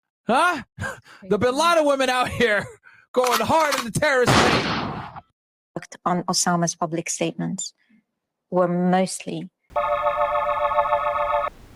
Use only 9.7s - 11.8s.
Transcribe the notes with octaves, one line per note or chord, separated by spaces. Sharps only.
D5 F5 A5 C#6 D#6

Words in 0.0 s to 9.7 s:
Huh? The Bin Laden women out here going hard in the terrorist raid. worked on Osama's public statements were mostly